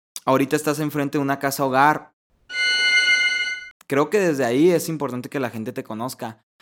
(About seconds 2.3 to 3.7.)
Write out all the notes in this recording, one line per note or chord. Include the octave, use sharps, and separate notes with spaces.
F#6 C7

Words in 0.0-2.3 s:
Ahorita estás enfrente de una casa hogar.